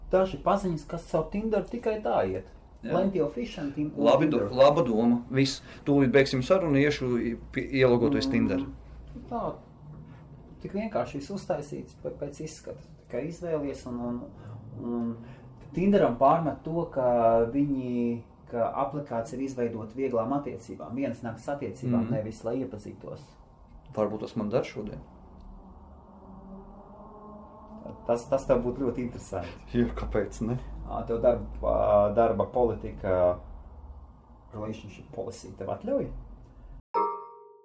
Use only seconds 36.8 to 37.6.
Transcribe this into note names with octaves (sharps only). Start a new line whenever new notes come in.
G4 G#4 A#4 A#5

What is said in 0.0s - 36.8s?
daži paziņas, kas caur Tinder tikai tā iet. Jā. Plenty of fish and Tinder. Labi, do, laba doma. Viss, tūlīt beigsim sarunu, iešu ielogoties Tinder. Tā, tik vienkārši viss uztaisīts pēc, izskata. Tikai izvēlies un, un, un Tinderam pārmet to, ka viņi, ka aplikācija ir izveidota vieglām attiecībām, vienas nakts attiecībām, mm. nevis lai iepazītos. Varbūt tas man dar šodien. Tas, tas tev būtu ļoti interesanti. Jā, kāpēc ne? Tev darba, darba politika, relationship policy tev atļauj?